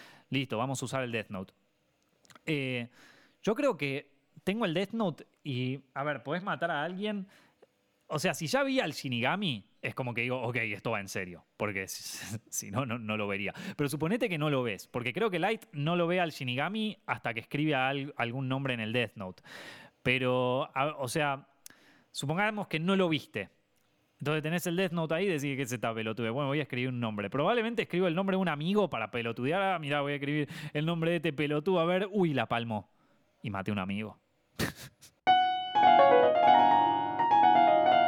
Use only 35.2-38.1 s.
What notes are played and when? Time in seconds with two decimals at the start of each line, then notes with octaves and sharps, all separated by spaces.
35.27 F#5
35.75 G#5
35.83 F#5
35.87 F5
35.99 C#5
36.11 B4
36.23 D#5
36.35 F5
36.43 G#5
36.47 F#5
36.54 A#5
36.59 G#5
36.71 A#5
37.19 A#5
37.31 G#5
37.43 F#5
37.55 F5
37.67 D#5
37.86 F#5
37.92 F5